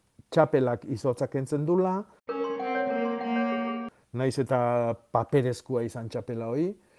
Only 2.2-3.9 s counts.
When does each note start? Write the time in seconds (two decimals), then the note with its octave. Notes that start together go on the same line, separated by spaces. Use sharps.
2.28 C#4 A#4
2.44 C6
2.59 C4 F#5
2.75 C#5
2.90 A#3 A#4
3.05 C6
3.21 A#3 F#5
3.36 C#5
3.52 G#4
3.67 G#4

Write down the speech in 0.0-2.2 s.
txapelak izotzak entzen dula,